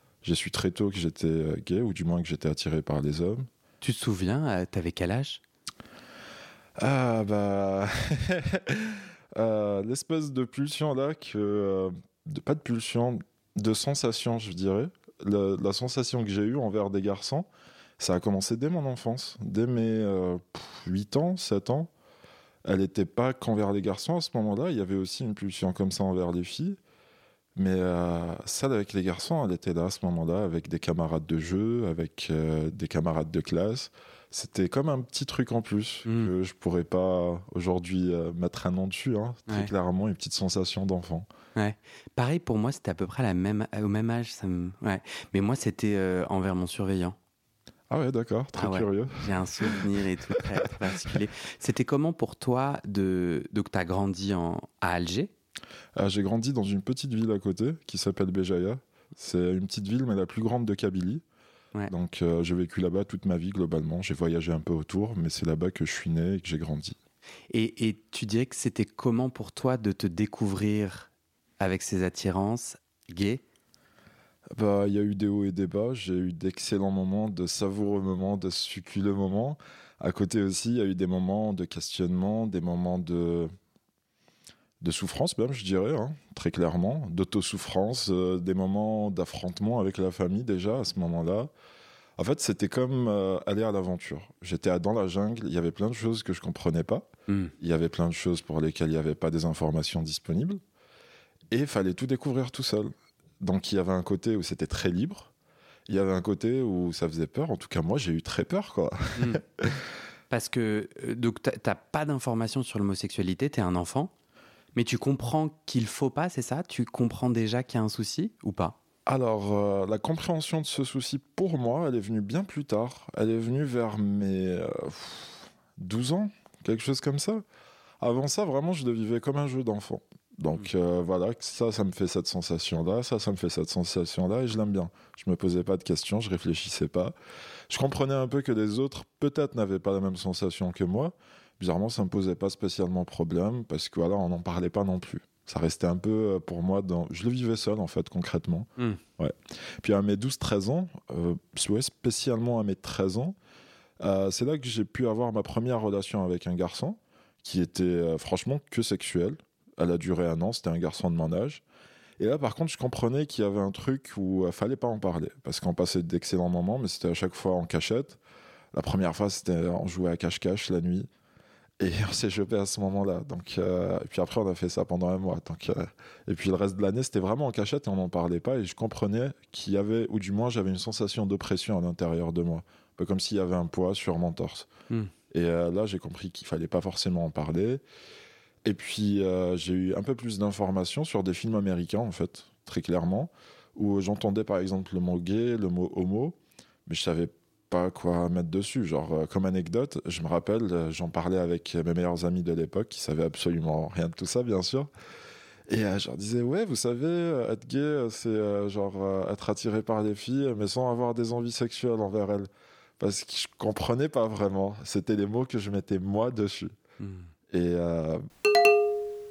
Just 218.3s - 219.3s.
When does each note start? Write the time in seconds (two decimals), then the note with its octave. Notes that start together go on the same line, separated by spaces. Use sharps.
218.45 G#4
218.55 F5
218.65 G#4